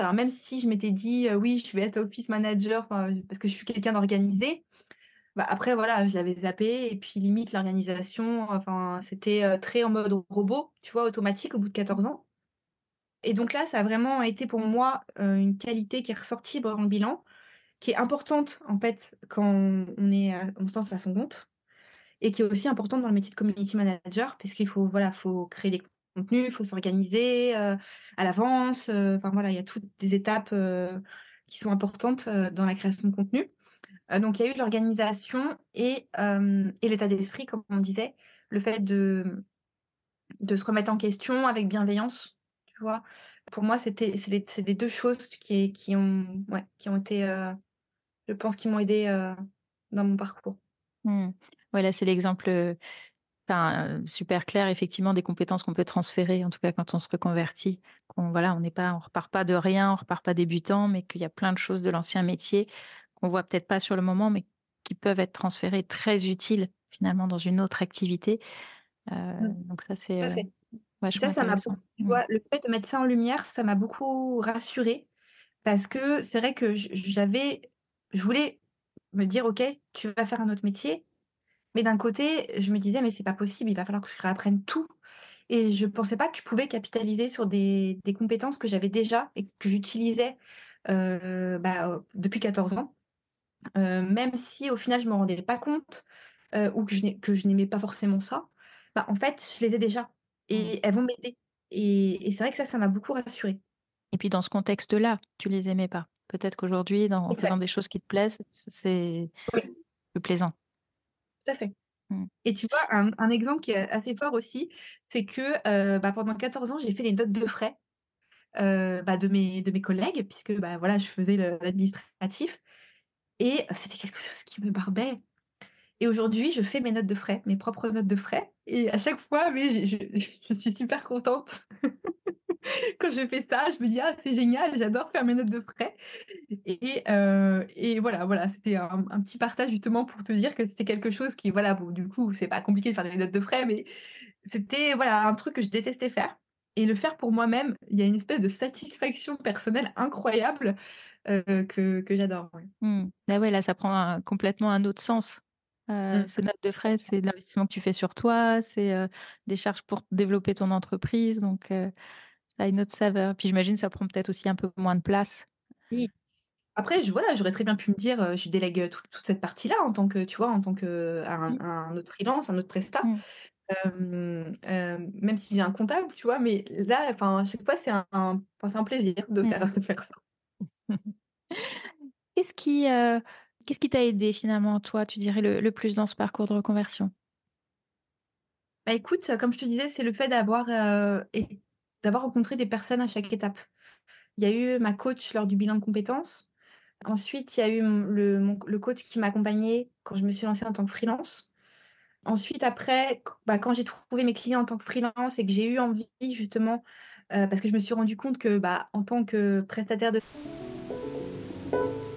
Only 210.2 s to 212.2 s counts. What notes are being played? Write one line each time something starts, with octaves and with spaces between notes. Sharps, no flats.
D4
C#2 E4
B2 F#4
F#3 E4
E2 B4
C#3 A4
B4
F#3
G#1
F#2
C#3
B4
A1 A4